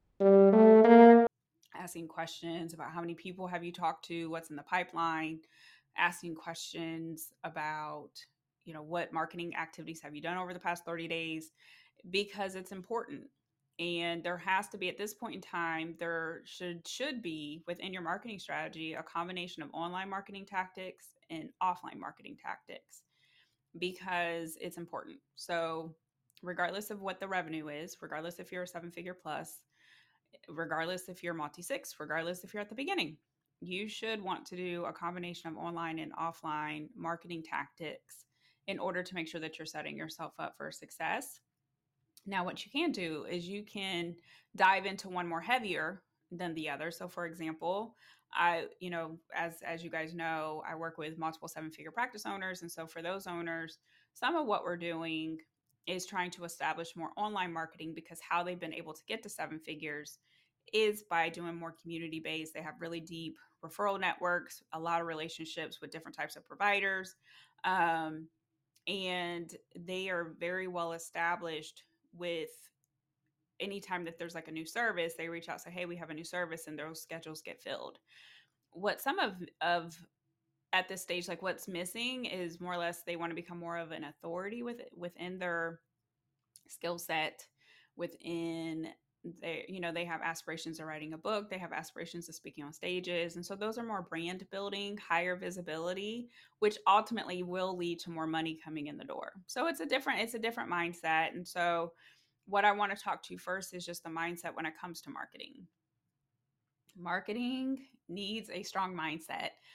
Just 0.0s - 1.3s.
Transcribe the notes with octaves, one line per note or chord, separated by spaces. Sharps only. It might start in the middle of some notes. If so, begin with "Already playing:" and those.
G3
A3
A#3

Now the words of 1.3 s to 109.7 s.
asking questions about how many people have you talked to, what's in the pipeline, asking questions about you know what marketing activities have you done over the past 30 days because it's important and there has to be at this point in time there should should be within your marketing strategy a combination of online marketing tactics and offline marketing tactics because it's important so regardless of what the revenue is regardless if you're a seven figure plus regardless if you're multi six regardless if you're at the beginning you should want to do a combination of online and offline marketing tactics in order to make sure that you're setting yourself up for success. Now, what you can do is you can dive into one more heavier than the other. So, for example, I, you know, as as you guys know, I work with multiple seven figure practice owners, and so for those owners, some of what we're doing is trying to establish more online marketing because how they've been able to get to seven figures is by doing more community based. They have really deep referral networks, a lot of relationships with different types of providers. Um, and they are very well established with anytime that there's like a new service, they reach out say, Hey, we have a new service, and those schedules get filled. What some of of at this stage, like what's missing is more or less they want to become more of an authority with within their skill set within they you know they have aspirations of writing a book they have aspirations of speaking on stages and so those are more brand building higher visibility which ultimately will lead to more money coming in the door so it's a different it's a different mindset and so what i want to talk to first is just the mindset when it comes to marketing marketing needs a strong mindset